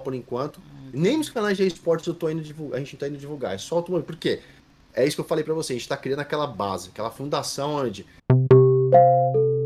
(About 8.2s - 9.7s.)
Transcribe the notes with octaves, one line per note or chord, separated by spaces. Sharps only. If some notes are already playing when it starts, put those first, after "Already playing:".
C3
C3 G4
C5 F5
A4